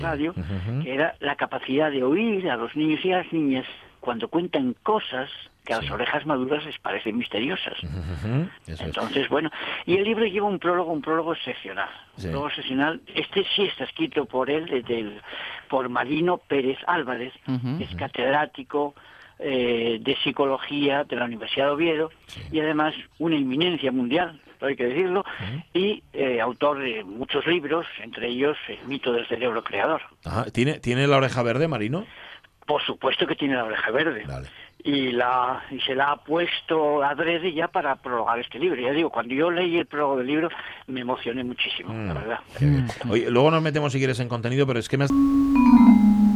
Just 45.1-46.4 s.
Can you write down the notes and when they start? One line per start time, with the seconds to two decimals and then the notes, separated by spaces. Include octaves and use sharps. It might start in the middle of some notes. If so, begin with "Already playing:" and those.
Already playing: C#4
45.56 B3
45.66 A#3
45.77 G#3
45.87 G#3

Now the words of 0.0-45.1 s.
radio, que era la capacidad de oír a los niños y a las niñas cuando cuentan cosas que a las orejas maduras les parecen misteriosas. Es. Entonces, bueno, y el libro lleva un prólogo, un prólogo excepcional. Sí. Un prólogo excepcional. Este sí está escrito por él, desde el- por Marino Pérez Álvarez, que es catedrático eh, de psicología de la Universidad de Oviedo y además una inminencia mundial, hay que decirlo, y eh, autor de muchos libros, entre ellos El mito del cerebro creador. Ajá. ¿Tiene, ¿Tiene la oreja verde, Marino? Por supuesto que tiene la oreja verde. Vale. Y, la, y se la ha puesto adrede ya para prologar este libro. Ya digo, cuando yo leí el prólogo del libro me emocioné muchísimo, Mm. la verdad. Qué bien. Oye, luego nos metemos si quieres en contenido, pero es que me has